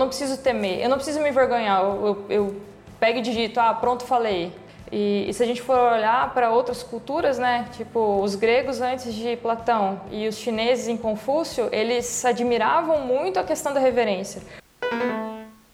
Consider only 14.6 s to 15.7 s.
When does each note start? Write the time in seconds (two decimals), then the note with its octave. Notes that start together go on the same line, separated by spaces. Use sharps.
14.82 B4
14.91 A#3
15.00 B3
15.09 A3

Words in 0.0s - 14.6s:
não preciso temer, eu não preciso me envergonhar. Eu, eu, eu pego e digito, ah, pronto, falei. E, e, se a gente for olhar para outras culturas, né, tipo os gregos antes de Platão e os chineses em Confúcio, eles admiravam muito a questão da reverência,